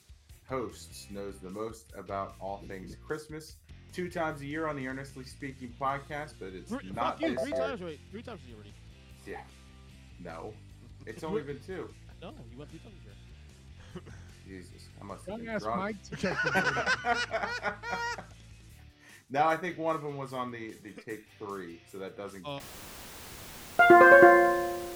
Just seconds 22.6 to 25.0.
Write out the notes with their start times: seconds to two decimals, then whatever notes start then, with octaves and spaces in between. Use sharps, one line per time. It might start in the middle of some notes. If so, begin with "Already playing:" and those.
23.79 F5
23.90 F4
24.01 C5
24.12 C#5
24.22 F4